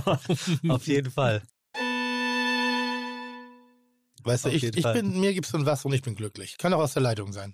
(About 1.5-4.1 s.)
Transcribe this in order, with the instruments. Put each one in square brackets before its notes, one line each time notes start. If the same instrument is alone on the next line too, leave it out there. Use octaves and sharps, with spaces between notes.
[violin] B3 A5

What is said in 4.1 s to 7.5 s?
Weißt du, Auf ich, ich Fall. bin, mir gibt's so ein Wasser und ich bin glücklich. Kann auch aus der Leitung sein.